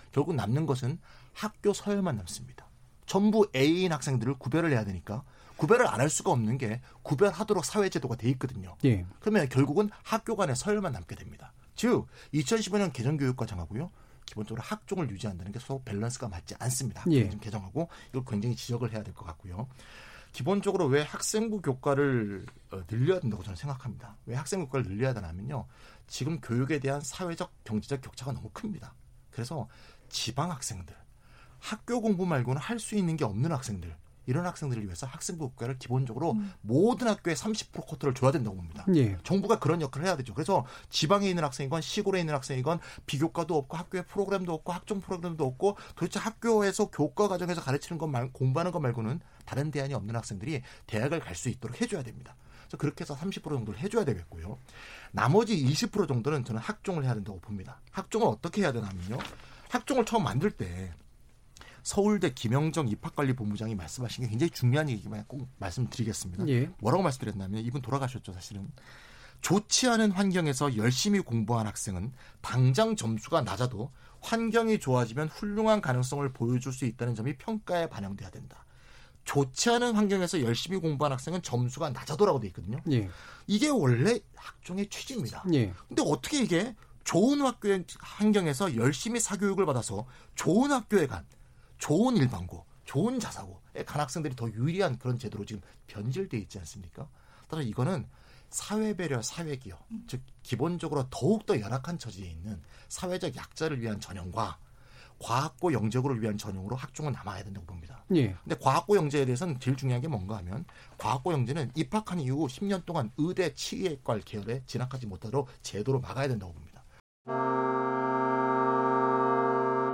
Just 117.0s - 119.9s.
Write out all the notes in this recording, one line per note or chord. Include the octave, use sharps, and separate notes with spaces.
C3 A#3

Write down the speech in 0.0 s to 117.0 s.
결국 남는 것은 학교 서열만 남습니다. 전부 A인 학생들을 구별을 해야 되니까 구별을 안 할 수가 없는 게 구별하도록 사회제도가 돼 있거든요. 예. 그러면 결국은 학교 간의 서열만 남게 됩니다. 즉 2015년 개정교육과 정하고요. 기본적으로 학종을 유지한다는 게 서로 밸런스가 맞지 않습니다. 예. 좀 개정하고 이걸 굉장히 지적을 해야 될 것 같고요. 기본적으로 왜 학생부 교과를 어, 늘려야 된다고 저는 생각합니다. 왜 학생부 교과를 늘려야 되냐면요. 지금 교육에 대한 사회적 경제적 격차가 너무 큽니다. 그래서 지방 학생들, 학교 공부 말고는 할 수 있는 게 없는 학생들, 이런 학생들을 위해서 학생부 교과를 기본적으로 모든 학교에 30% 코트를 줘야 된다고 봅니다. 예. 정부가 그런 역할을 해야 되죠. 그래서 지방에 있는 학생이건 시골에 있는 학생이건 비교과도 없고 학교에 프로그램도 없고 학종 프로그램도 없고 도대체 학교에서 교과 과정에서 가르치는 것 말, 공부하는 것 말고는 다른 대안이 없는 학생들이 대학을 갈 수 있도록 해줘야 됩니다. 그래서 그렇게 해서 30% 정도를 해줘야 되겠고요. 나머지 20% 정도는 저는 학종을 해야 된다고 봅니다. 학종을 어떻게 해야 되냐면요. 학종을 처음 만들 때 서울대 김영정 입학관리본부장이 말씀하신 게 굉장히 중요한 얘기만 꼭 말씀드리겠습니다. 예. 뭐라고 말씀드렸냐면 이분 돌아가셨죠 사실은 좋지 않은 환경에서 열심히 공부한 학생은 당장 점수가 낮아도 환경이 좋아지면 훌륭한 가능성을 보여줄 수 있다는 점이 평가에 반영돼야 된다. 좋지 않은 환경에서 열심히 공부한 학생은 점수가 낮아도라고 돼 있거든요. 예. 이게 원래 학종의 취지입니다. 예. 근데 어떻게 이게 좋은 학교의 환경에서 열심히 사교육을 받아서 좋은 학교에 간 좋은 일반고, 좋은 자사고에 간 학생들이 더 유리한 그런 제도로 지금 변질돼 있지 않습니까? 따라 이거는 사회 배려, 사회기여, 즉 기본적으로 더욱더 열악한 처지에 있는 사회적 약자를 위한 전형과 과학고 영재고를 위한 전형으로 학종은 남아야 된다고 봅니다. 예. 근데 과학고 영재에 대해서는 제일 중요한 게 뭔가 하면 과학고 영재는 입학한 이후 10년 동안 의대 치의과 계열에 진학하지 못하도록 제도로 막아야 된다고 봅니다.